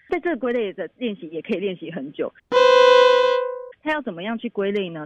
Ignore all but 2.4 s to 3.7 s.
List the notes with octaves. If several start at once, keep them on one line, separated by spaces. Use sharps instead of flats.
B4 C5